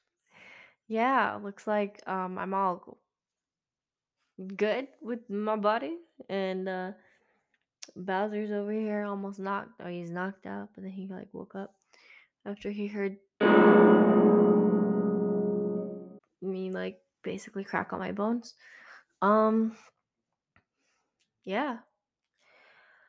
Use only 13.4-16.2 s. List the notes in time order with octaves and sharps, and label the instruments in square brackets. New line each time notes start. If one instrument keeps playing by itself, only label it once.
[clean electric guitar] A2 C#3 F3 F#3 G#3